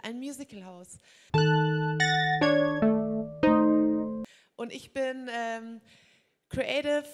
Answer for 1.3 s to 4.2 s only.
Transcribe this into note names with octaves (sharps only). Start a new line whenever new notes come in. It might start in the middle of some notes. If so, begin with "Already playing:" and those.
D#3 A4 A5 F#6
F#5 A6 A#6
D4 C#5 D5 G#6
A3
A3 D#4 C5